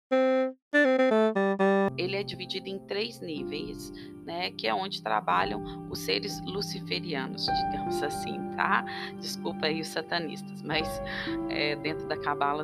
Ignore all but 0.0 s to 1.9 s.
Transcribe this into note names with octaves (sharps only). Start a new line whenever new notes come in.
C4
D4
C4
C4
A3
G3
G3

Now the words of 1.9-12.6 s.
ele é dividido em três níveis, né? Que é onde trabalham os seres luciferianos, digamos assim, tá? Desculpa aí os satanistas, mas é, dentro da Cabala